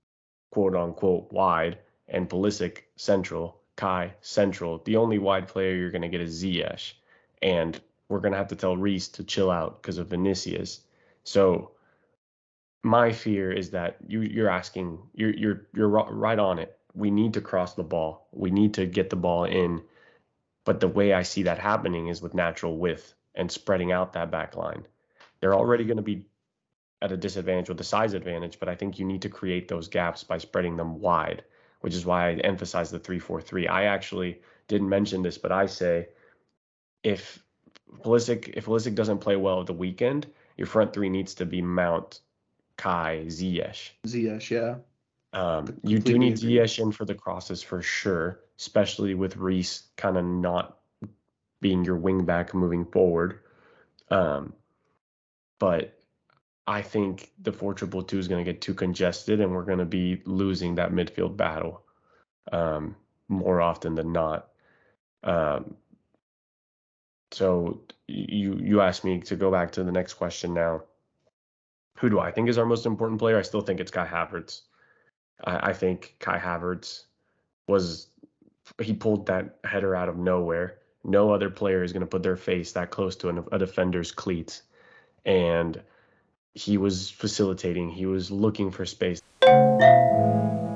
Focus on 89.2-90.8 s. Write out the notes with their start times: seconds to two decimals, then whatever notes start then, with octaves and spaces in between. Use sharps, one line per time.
89.42 C#3 A3 C5 F#5 C6
89.80 B2 E4 E5 F5
90.09 A2 E3 G#3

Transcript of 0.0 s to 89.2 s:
quote unquote wide and Pulisic central, Kai central. The only wide player you're gonna get is Ziyech. And we're gonna have to tell Reece to chill out because of Vinicius. So my fear is that you you're asking you're you're you're right on it. We need to cross the ball. We need to get the ball in. But the way I see that happening is with natural width and spreading out that back line. They're already going to be at a disadvantage with the size advantage, but I think you need to create those gaps by spreading them wide, which is why I emphasize the 3-4-3. I actually didn't mention this, but I say if Pulisic if Pulisic doesn't play well at the weekend, your front three needs to be Mount, Kai, Ziyech. Ziyech, yeah. Um, you do need Ziyech in for the crosses for sure, especially with Reece kind of not being your wing back moving forward. Um, but I think the four triple two is going to get too congested, and we're going to be losing that midfield battle um, more often than not. Um, so you you asked me to go back to the next question now. Who do I think is our most important player? I still think it's Kai Havertz. I, I think Kai Havertz was he pulled that header out of nowhere no other player is going to put their face that close to a, a defender's cleats. And he was facilitating, he was looking for space.